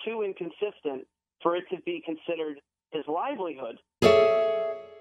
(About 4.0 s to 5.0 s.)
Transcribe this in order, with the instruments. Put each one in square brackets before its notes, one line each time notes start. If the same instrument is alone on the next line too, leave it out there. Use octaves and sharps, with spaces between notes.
[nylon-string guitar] G#4 A4 C#5 D5 E5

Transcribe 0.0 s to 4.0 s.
too inconsistent for it to be considered his livelihood